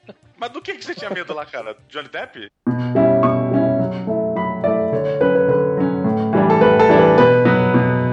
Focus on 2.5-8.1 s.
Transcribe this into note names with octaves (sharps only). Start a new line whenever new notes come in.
B2
G3 C#4 E4
B2 C#6
G3 C#4 E4
F#3
A3 E4
F#3 B5
A3 E4 D5
D3 C#5
C#5
F#3 C#4 B4
B4
D3 B4
F#3 C#4
A2
E3 G3 D4
A4
A2 B4
A4
E3 G3 D4
B4
B2 B4
F#3 B3
B2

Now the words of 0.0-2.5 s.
Mas do que, que você tinha medo lá, cara? Johnny Depp?